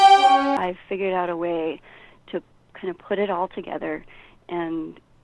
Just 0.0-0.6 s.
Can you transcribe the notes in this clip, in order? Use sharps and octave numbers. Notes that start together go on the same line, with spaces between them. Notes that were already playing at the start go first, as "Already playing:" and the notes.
Already playing: G4 G5
C#4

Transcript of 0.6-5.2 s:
I've figured out a way to kind of put it all together and